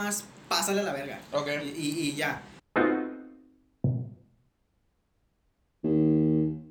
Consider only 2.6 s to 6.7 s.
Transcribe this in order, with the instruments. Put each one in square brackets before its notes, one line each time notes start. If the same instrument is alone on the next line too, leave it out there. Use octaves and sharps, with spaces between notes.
[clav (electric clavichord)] A3 B3 C4 D#4 F4 F#4
[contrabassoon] D#2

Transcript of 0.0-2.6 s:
más pásale a la verga. Ok. Y, y- y ya.